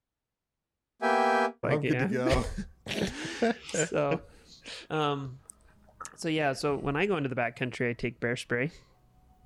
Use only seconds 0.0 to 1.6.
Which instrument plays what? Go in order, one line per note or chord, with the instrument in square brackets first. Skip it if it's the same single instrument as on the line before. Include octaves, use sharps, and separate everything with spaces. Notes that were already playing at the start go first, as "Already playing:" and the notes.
[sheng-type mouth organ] A#3 B3 G4 E5 G5 G#5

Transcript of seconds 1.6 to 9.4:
like I'm it, good to go. so um so yeah so when i go into the backcountry i take bear spray